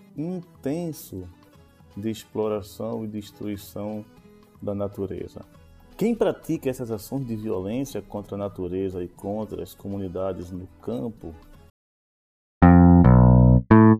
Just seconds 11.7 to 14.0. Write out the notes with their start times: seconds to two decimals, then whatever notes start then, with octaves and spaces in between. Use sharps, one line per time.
12.62 F2
13.04 B1
13.71 A2